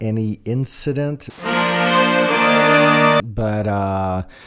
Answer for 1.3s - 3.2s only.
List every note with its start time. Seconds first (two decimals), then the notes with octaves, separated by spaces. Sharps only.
1.43 F3 A#3 D4 A#4
1.85 C5
2.28 D#3 A#3 D4 D5
2.69 D5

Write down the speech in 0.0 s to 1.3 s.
any incident.